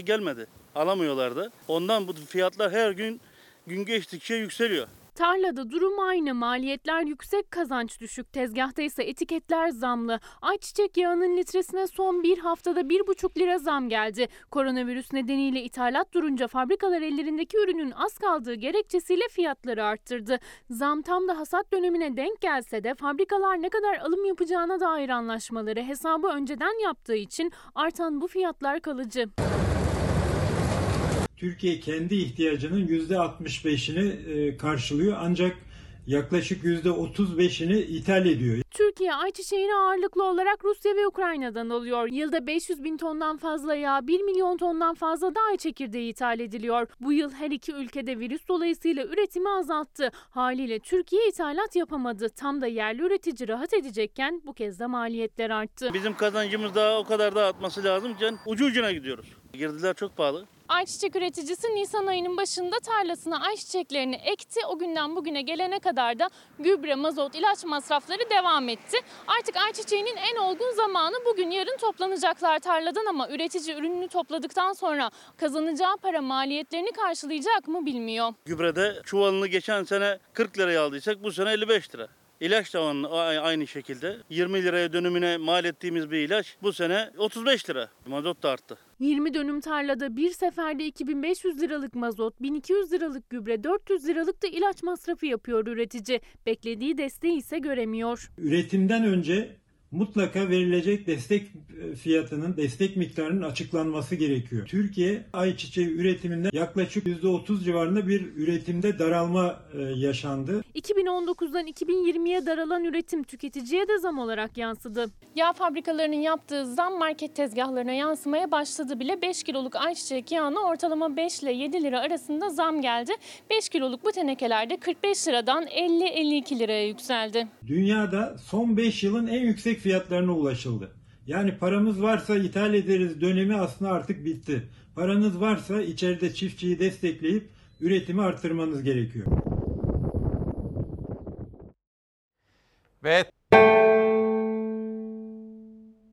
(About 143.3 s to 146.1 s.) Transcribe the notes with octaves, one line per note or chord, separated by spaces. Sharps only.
A3 G5